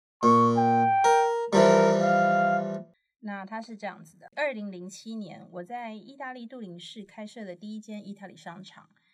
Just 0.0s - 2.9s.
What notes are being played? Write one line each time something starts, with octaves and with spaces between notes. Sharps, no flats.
A#2 C#6
G5
A#4
E3 F3 G3 A#4
F5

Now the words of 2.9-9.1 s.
那他是这样子的：二零零七年，我在意大利杜林市开设的第一间意大利商场。